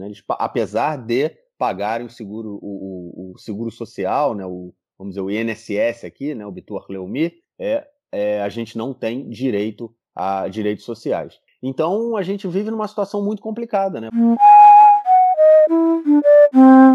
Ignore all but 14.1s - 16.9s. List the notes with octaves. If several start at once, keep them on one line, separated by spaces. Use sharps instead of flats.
A#3
G#5
F#5
D#5
E4
D4
D5
C4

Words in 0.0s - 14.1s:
Né? Eles, apesar de pagarem o seguro, o, o, o seguro social, né, o, vamos dizer, o INSS aqui, né, o Bitur Leumi, é, é, a gente não tem direito a direitos sociais. Então a gente vive numa situação muito complicada, né?